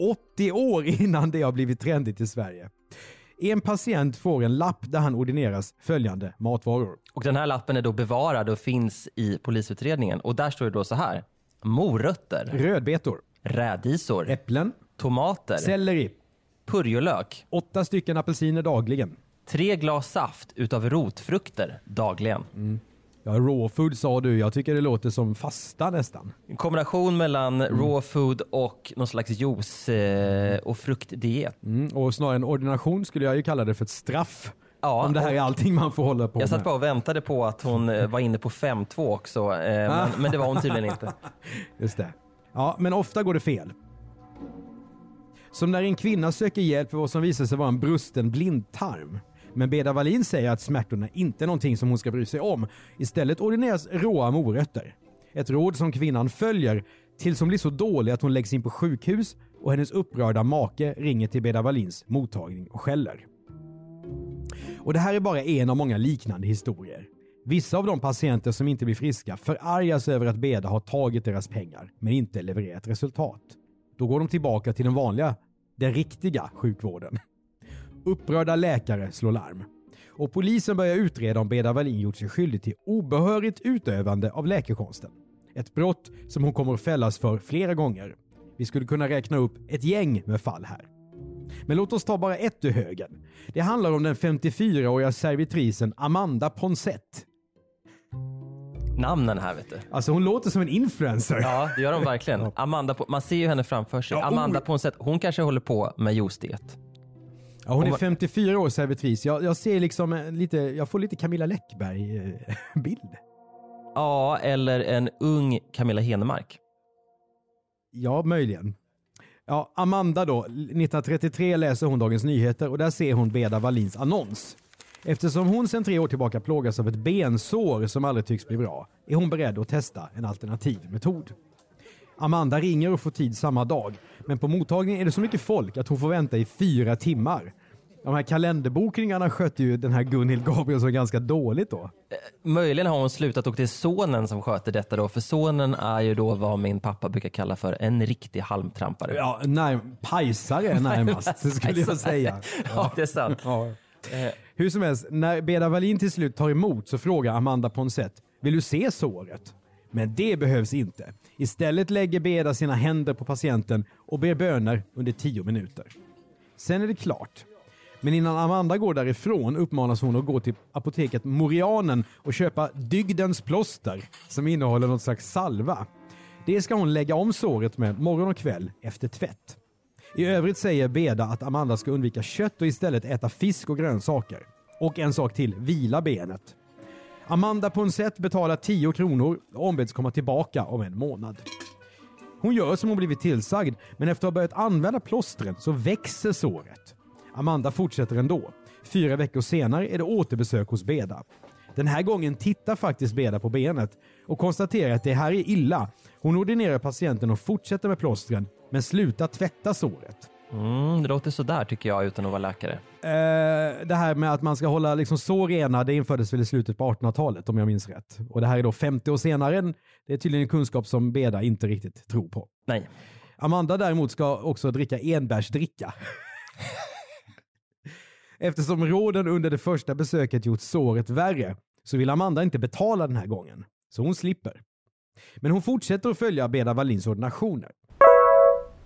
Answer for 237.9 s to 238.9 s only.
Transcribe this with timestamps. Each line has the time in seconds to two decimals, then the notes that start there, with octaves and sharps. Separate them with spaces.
238.01 C#5
238.04 E5
238.07 B4